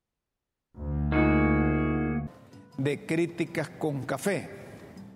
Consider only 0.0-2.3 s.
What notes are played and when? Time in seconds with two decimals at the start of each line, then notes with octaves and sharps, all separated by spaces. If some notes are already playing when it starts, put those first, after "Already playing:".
0.77 D2
1.12 A#3 D#4 F4 F#4 G#4